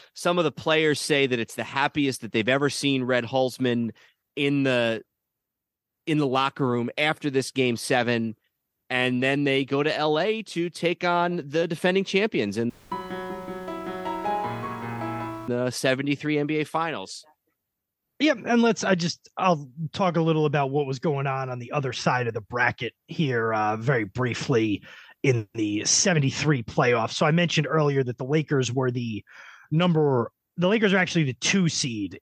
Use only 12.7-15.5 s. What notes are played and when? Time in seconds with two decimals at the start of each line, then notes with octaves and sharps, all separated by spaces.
12.91 F#3 B5
13.10 F#3
13.30 F#3
13.48 F#3
13.68 E4
13.86 F#3
14.05 E4 A#5
14.24 G#3 G#5
14.44 A#2 B5
14.63 A#2 C#6
14.82 A#2
15.01 E4
15.20 E4